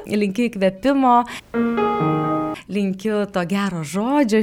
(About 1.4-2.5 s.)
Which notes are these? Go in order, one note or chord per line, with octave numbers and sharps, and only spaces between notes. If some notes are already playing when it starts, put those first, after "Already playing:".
A#3
G#4
D#3
D#4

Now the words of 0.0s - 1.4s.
linkiu įkvėpimo,